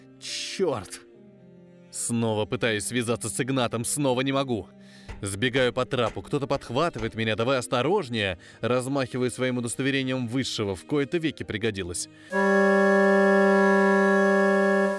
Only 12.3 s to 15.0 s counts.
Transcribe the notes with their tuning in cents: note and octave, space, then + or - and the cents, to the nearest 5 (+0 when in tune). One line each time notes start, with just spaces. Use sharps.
G3 +5 C#5 +0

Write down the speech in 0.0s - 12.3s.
Черт!» Снова пытаюсь связаться с Игнатом, снова не могу. Сбегаю по трапу, кто-то подхватывает меня, давай осторожнее, размахиваю своим удостоверением высшего, в кои-то веки пригодилось.